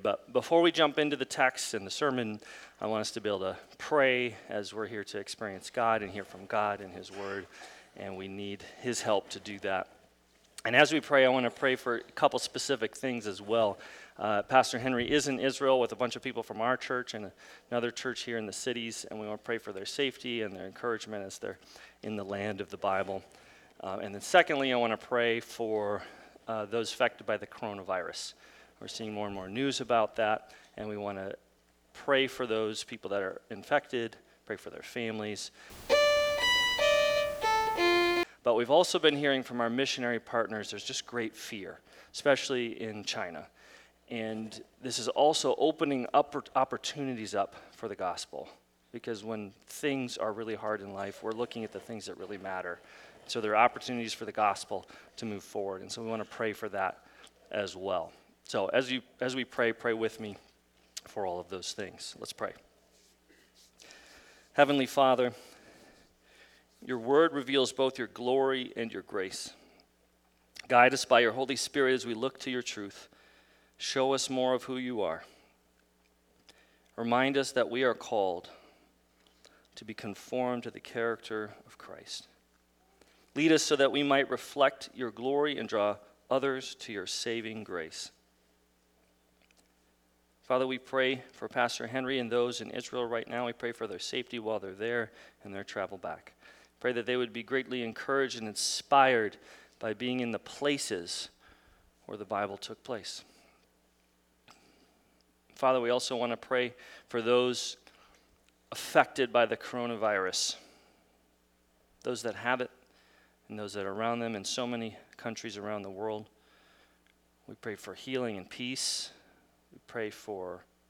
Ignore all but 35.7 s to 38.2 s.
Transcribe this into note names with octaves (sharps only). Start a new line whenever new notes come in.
D5
B5
D5 D#5
A4
F4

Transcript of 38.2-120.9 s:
But we've also been hearing from our missionary partners there's just great fear especially in China. And this is also opening up opportunities up for the gospel. Because when things are really hard in life, we're looking at the things that really matter. So there are opportunities for the gospel to move forward. And so we want to pray for that as well. So as, you, as we pray, pray with me for all of those things. Let's pray. Heavenly Father, your word reveals both your glory and your grace. Guide us by your Holy Spirit as we look to your truth. Show us more of who you are. Remind us that we are called to be conformed to the character of Christ. Lead us so that we might reflect your glory and draw others to your saving grace. Father, we pray for Pastor Henry and those in Israel right now. We pray for their safety while they're there and their travel back. Pray that they would be greatly encouraged and inspired by being in the places where the Bible took place. Father, we also want to pray for those affected by the coronavirus, those that have it, and those that are around them in so many countries around the world. We pray for healing and peace. We pray for